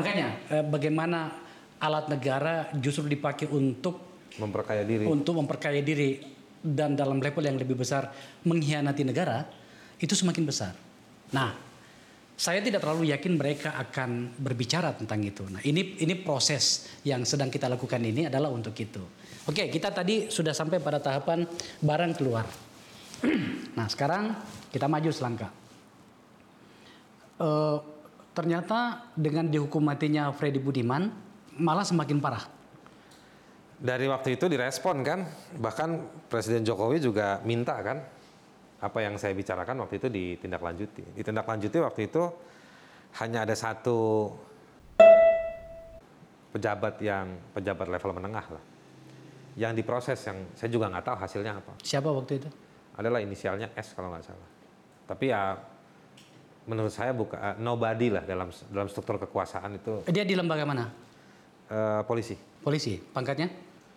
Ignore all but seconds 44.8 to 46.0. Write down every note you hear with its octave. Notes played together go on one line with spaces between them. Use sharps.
E5